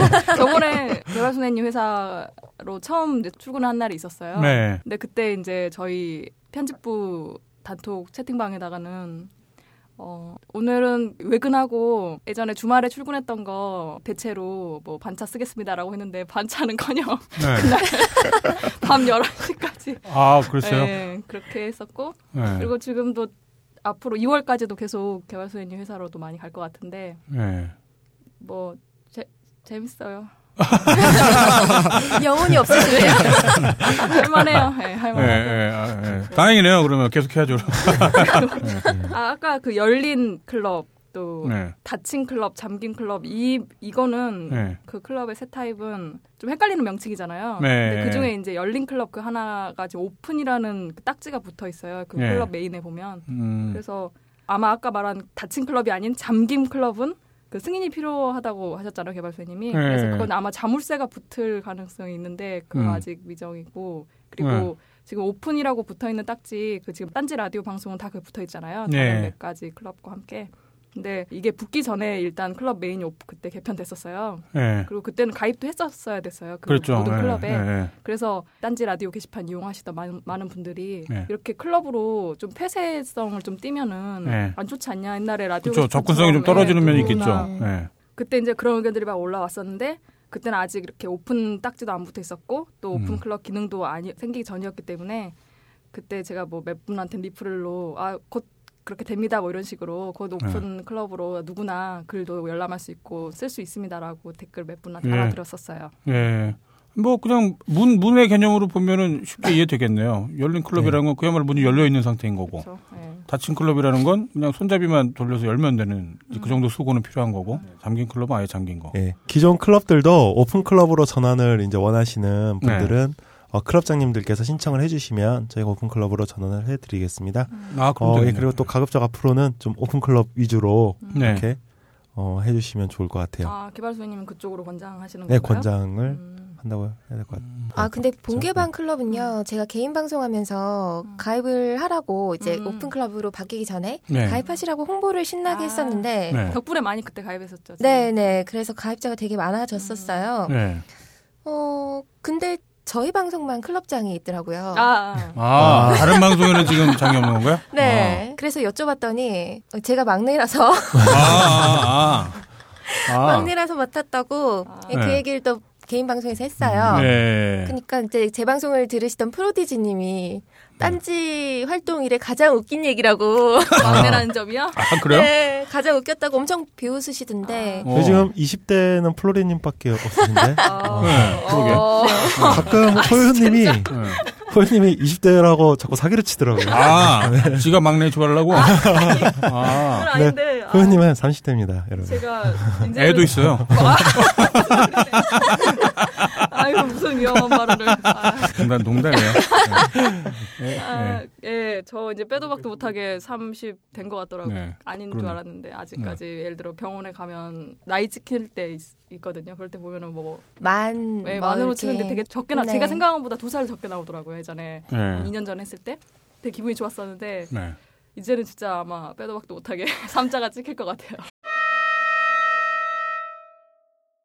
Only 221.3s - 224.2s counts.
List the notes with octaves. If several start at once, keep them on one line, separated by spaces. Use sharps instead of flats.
D#5 E5